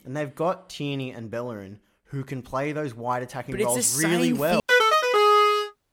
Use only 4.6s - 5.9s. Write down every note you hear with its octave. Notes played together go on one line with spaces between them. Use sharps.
B4
A4
D#5
B4
G#4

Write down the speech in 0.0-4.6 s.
and they've got Tierney and Bellerin who can play those wide attacking But it's roles the same really well.